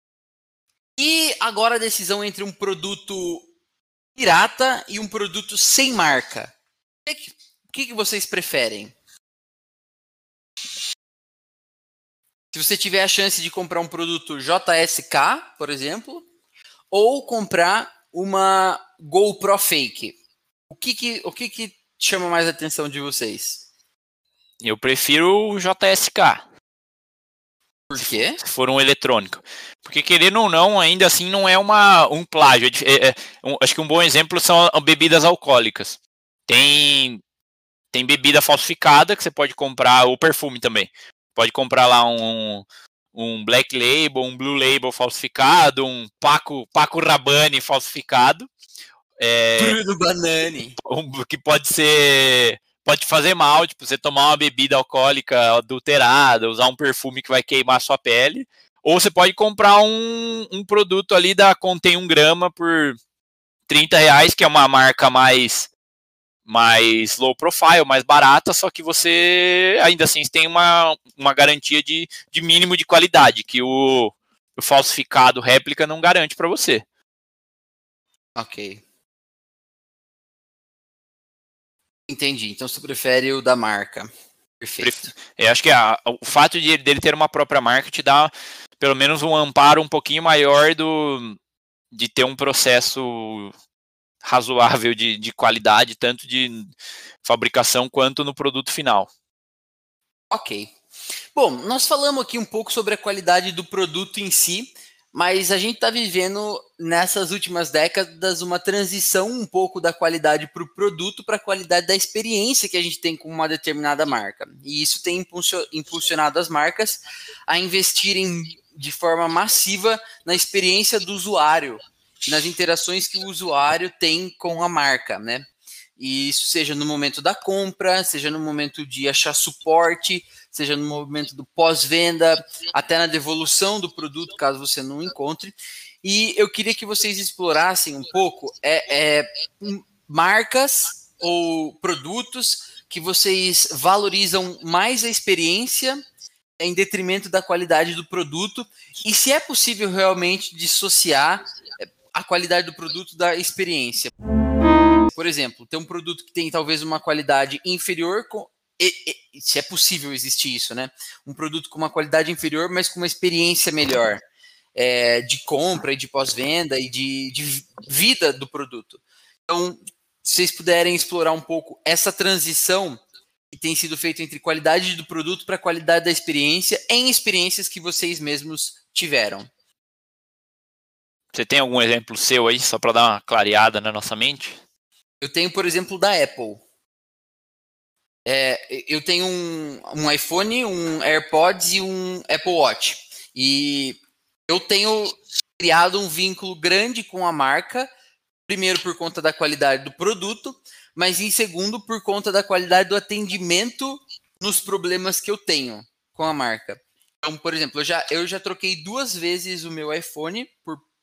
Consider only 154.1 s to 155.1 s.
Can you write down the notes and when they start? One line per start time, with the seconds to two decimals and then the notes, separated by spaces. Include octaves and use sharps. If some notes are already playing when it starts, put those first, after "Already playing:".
154.22 D2 A3 C4
154.62 D#4 E4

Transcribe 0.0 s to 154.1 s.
E agora a decisão entre um produto pirata e um produto sem marca. O que, que vocês preferem? Se você tiver a chance de comprar um produto JSK, por exemplo, ou comprar uma GoPro fake. O que que, o que que chama mais a atenção de vocês? Eu prefiro o JSK. Por quê? Se for um eletrônico. Porque querendo ou não, ainda assim não é uma, um plágio. É, é, um, acho que um bom exemplo são bebidas alcoólicas. Tem, tem bebida falsificada que você pode comprar, ou perfume também. Pode comprar lá um, um Black Label, um Blue Label falsificado, um Paco, Paco Rabanne falsificado. É, Bruno Banani. Um, que pode ser. Pode fazer mal, tipo, você tomar uma bebida alcoólica adulterada, usar um perfume que vai queimar a sua pele. Ou você pode comprar um, um produto ali da Contém 1 grama por 30 reais, que é uma marca mais mais low profile, mais barata, só que você ainda assim tem uma, uma garantia de, de mínimo de qualidade, que o, o falsificado réplica não garante para você. Ok. Entendi. Então você prefere o da marca. Perfeito. Eu acho que a, o fato de dele ter uma própria marca te dá pelo menos um amparo um pouquinho maior do de ter um processo razoável de, de qualidade, tanto de fabricação quanto no produto final. Ok. Bom, nós falamos aqui um pouco sobre a qualidade do produto em si, mas a gente está vivendo nessas últimas décadas uma transição um pouco da qualidade para o produto para a qualidade da experiência que a gente tem com uma determinada marca. E isso tem impulsionado as marcas a investirem de forma massiva na experiência do usuário, nas interações que o usuário tem com a marca, né? E isso seja no momento da compra, seja no momento de achar suporte, seja no momento do pós-venda, até na devolução do produto, caso você não encontre. E eu queria que vocês explorassem um pouco é, é marcas ou produtos que vocês valorizam mais a experiência em detrimento da qualidade do produto e se é possível realmente dissociar a qualidade do produto da experiência.